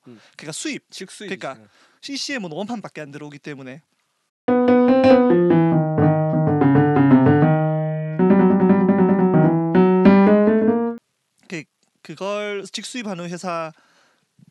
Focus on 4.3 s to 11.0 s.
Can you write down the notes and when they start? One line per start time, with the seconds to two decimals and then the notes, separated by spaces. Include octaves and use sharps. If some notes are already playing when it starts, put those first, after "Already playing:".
4.48 B3
4.68 B3
4.88 C4
5.04 C4
5.10 B3
5.30 F3
5.50 E3
5.72 D#3
5.98 D3
6.02 D#3
6.33 D#3
6.47 D3
6.61 C#3
6.75 D3
6.96 C#3
7.11 C3
7.26 D3
7.42 D#3
8.19 F#3
8.30 G3
8.39 F#3
8.50 G3
8.60 F#3
8.69 G3
8.78 F#3
8.88 G3
8.98 F#3
9.08 G3
9.19 F#3
9.34 D#3
9.44 E3
9.75 F#3
10.05 G3
10.27 G#3
10.47 A3
10.61 A3
10.68 A#3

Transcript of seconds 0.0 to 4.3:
음. 그러니까 수입 직수입. 그러니까 ECM은 원판밖에 안 들어오기 때문에